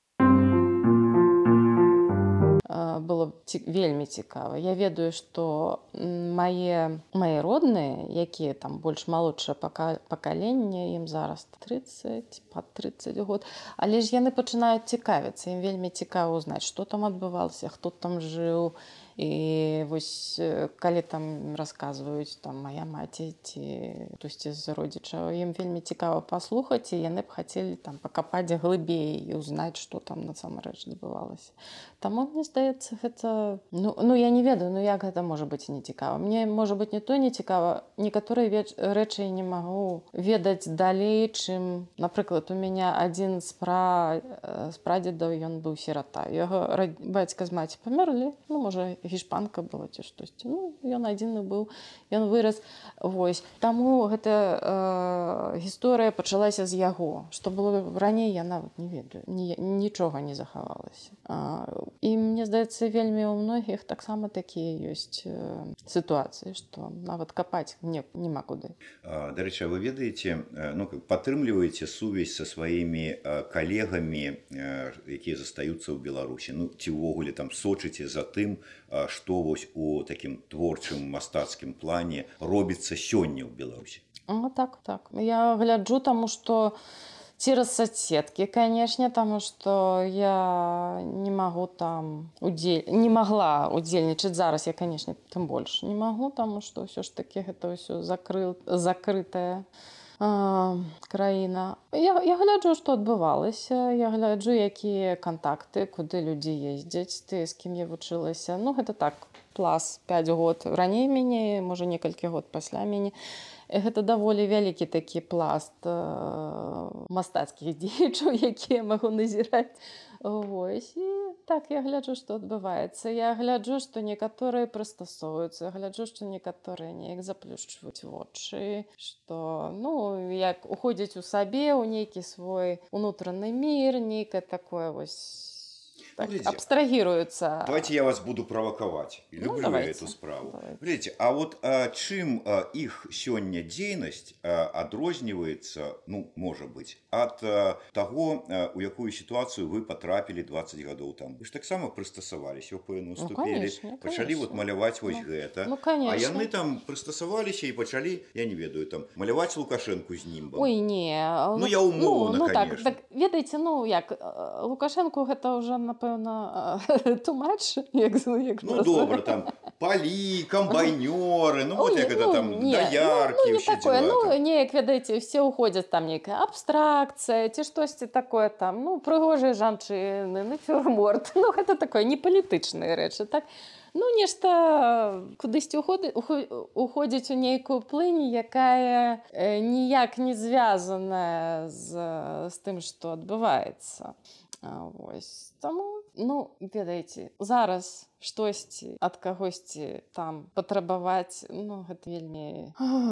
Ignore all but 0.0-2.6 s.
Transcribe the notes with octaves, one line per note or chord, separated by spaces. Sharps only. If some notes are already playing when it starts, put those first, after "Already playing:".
G2 C4
F3
A#2
F3
A#2
F3
G2
D#3 G3